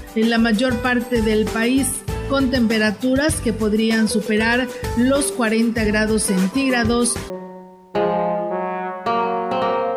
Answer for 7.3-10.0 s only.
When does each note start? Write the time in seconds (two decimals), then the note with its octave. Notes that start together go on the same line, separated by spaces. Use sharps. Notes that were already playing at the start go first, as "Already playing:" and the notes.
Already playing: F#3
7.95 F3 G#3
8.50 F#3
9.06 F#3 A#3
9.51 C4
9.62 A#3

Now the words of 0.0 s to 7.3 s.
en la mayor parte del país, con temperaturas que podrían superar los 40 grados centígrados